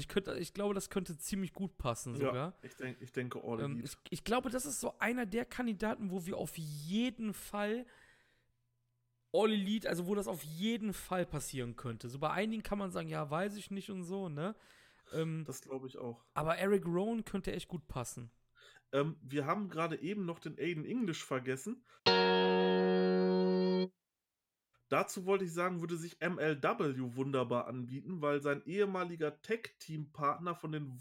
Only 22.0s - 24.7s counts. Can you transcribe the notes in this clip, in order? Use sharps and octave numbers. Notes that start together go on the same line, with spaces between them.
F#3 A#4